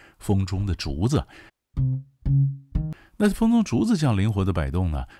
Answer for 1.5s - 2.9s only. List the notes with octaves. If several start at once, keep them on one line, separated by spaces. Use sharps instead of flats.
C3
C#3
D#3